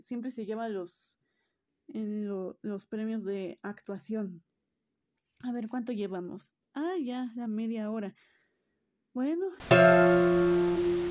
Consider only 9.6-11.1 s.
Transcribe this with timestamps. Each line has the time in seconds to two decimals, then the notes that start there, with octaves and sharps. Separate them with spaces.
9.71 F3 F4 C#5 E5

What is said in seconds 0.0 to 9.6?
siempre se lleva los, en los premios de actuación. A ver, ¿cuánto llevamos? Ah, ya, la media hora. Bueno,